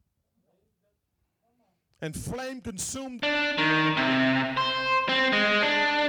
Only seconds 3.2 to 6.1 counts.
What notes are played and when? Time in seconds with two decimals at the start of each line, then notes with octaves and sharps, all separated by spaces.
3.23 D4
3.58 D#3
3.97 C3
4.57 C5
5.09 C4
5.33 G#3
5.62 D4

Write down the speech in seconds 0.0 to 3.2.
and flame consumed